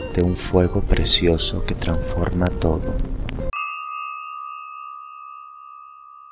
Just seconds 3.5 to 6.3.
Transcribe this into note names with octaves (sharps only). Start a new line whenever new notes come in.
D6 D#6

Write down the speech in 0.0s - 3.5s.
de un fuego precioso que transforma todo,